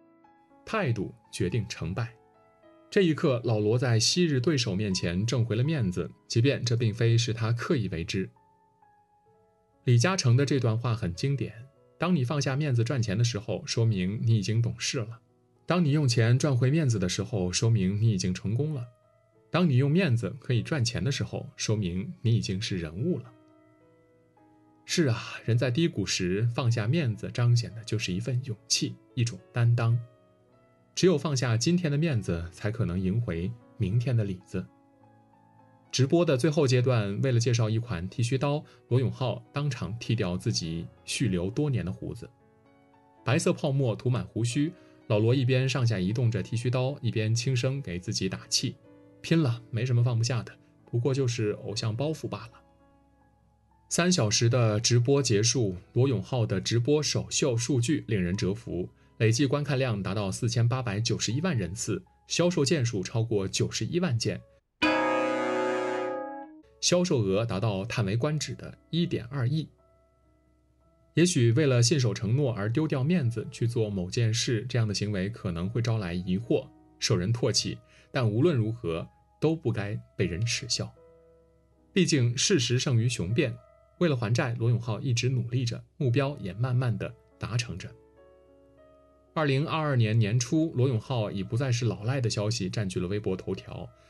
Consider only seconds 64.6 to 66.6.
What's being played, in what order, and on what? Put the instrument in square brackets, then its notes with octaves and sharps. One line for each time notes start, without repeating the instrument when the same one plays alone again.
[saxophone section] B2 [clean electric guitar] C#4 E4 B4 [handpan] D#4 [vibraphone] C5 D#6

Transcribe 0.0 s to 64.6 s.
态度决定成败。这一刻，老罗在昔日对手面前挣回了面子，即便这并非是他刻意为之。李嘉诚的这段话很经典：当你放下面子赚钱的时候，说明你已经懂事了；当你用钱赚回面子的时候，说明你已经成功了；当你用面子可以赚钱的时候，说明你已经是人物了。是啊，人在低谷时放下面子，彰显的就是一份勇气，一种担当。只有放下今天的面子，才可能赢回明天的里子。直播的最后阶段，为了介绍一款剃须刀，罗永浩当场剃掉自己蓄留多年的胡子，白色泡沫涂满胡须。老罗一边上下移动着剃须刀，一边轻声给自己打气：“拼了，没什么放不下的，不过就是偶像包袱罢了。”三小时的直播结束，罗永浩的直播首秀数据令人折服，累计观看量达到四千八百九十一万人次，销售件数超过九十一万件，